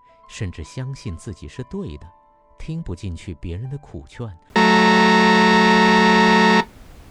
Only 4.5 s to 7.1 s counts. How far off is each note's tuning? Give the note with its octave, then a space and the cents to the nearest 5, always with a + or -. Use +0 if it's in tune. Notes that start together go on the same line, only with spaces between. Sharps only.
F#3 -10 A3 -15 A#5 -10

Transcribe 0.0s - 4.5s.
甚至相信自己是对的，听不进去别人的苦劝，